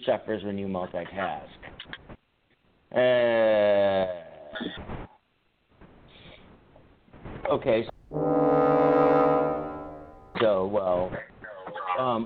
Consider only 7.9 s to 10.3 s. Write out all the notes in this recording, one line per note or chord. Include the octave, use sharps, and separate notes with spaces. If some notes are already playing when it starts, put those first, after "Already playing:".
D#2 D3 C#4 B4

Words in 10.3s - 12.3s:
so well, um,